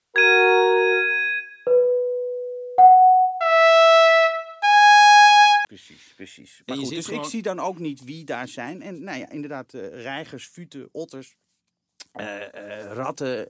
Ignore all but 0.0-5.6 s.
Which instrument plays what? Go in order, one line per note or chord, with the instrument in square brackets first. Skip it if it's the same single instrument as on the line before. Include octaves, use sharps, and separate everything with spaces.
[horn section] F#4 A#4 [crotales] G#6 D#7
[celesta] B4
F#5
[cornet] E5
G#5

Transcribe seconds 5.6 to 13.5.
precies, precies. Maar goed, dus gewoon- ik zie dan ook niet wie daar zijn. En nou ja, inderdaad, eh, reigers, futen, otters, eh, eh, ratten.